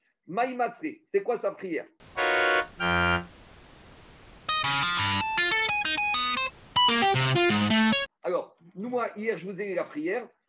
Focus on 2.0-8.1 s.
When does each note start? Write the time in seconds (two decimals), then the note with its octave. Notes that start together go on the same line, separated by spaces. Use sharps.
2.17 D#4 F4 F#4 A#4 B4 C#5
2.80 F2 G5 F6
4.49 D#5
4.64 C#3
4.83 F3
4.97 G2
5.21 A5
5.38 F4
5.51 A4
5.69 G#5
5.85 D#4
5.98 G#5
6.14 B3
6.37 C5
6.77 B5
6.88 A#3
7.02 G4
7.15 C3
7.35 F4
7.50 G#2
7.70 A3
7.92 C#5